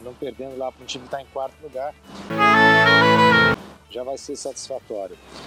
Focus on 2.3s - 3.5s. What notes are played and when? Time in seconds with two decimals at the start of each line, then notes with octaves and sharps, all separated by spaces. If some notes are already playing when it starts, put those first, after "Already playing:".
Already playing: A2 E3 A3 C#4
2.39 G#4
2.54 A4
2.85 A#4
3.01 B4
3.17 F2 C3 E3 A3 B4
3.32 A#4